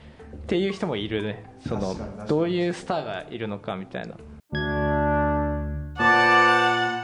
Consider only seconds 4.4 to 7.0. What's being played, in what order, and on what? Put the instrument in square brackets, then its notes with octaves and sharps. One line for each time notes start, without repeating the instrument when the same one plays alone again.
[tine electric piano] D2 G#6 [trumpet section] A3 D4
[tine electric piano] A#2 [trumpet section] B4 C5 D6 [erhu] F#5 [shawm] A5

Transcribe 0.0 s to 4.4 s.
っていう人もいるね。そのどういうスターがいるのかみたいな。